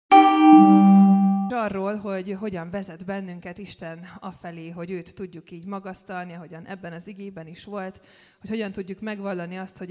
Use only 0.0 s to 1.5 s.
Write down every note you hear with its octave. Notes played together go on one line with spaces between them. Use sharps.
D#4 G4
G3